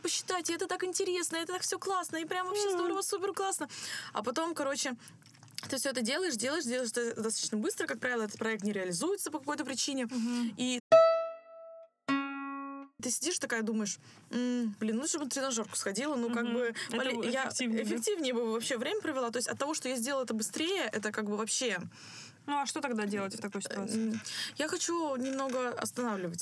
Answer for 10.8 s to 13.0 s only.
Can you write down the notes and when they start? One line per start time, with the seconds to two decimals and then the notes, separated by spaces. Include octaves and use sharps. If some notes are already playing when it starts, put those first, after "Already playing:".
10.92 E5
12.08 C#4